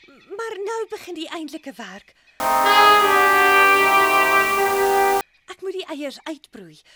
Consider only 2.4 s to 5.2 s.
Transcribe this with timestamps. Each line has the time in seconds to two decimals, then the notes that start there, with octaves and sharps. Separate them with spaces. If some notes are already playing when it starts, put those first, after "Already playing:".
Already playing: A3 C4 D#4
2.63 G#4
3.01 B3 D4 F#4 G4
3.78 A3 C4 D#4 F#4
4.54 B3 D#4 G4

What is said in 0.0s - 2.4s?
Maar nou begin die eintlike werk.